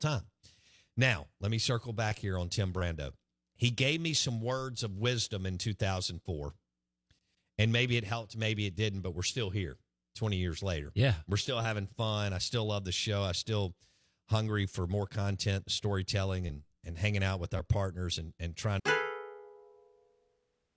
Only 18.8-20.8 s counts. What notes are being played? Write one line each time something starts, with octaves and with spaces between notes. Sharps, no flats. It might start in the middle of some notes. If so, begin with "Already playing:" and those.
G#4 A4 B4 F5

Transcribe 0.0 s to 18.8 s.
time. Now, let me circle back here on Tim Brando. He gave me some words of wisdom in 2004, and maybe it helped, maybe it didn't, but we're still here 20 years later. Yeah. We're still having fun. I still love the show. I still hungry for more content, storytelling, and and hanging out with our partners and and trying